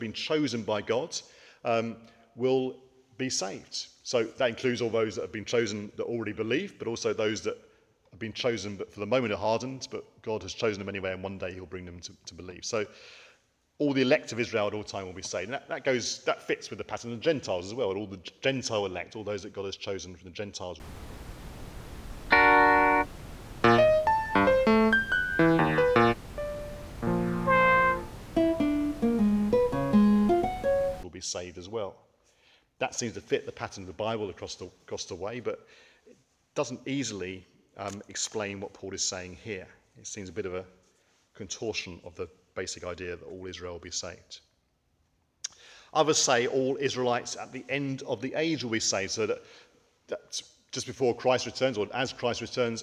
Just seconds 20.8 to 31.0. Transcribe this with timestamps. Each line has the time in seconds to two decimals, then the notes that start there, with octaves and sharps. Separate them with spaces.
22.32 D4 F#4 A#4
23.64 A#2
23.78 D#5
24.07 A5
24.35 G2
24.47 C5
24.67 A3
24.93 G6
25.12 F#6
25.39 E3
25.59 D#2
25.78 B4
25.96 A#2
26.38 D5
27.02 A#2 F3
27.47 C5
28.36 E4
28.60 D4
29.02 A#3
29.19 G#3
29.53 B4
29.72 C#3
29.93 G#3
30.29 F4
30.43 F#5
30.64 C#5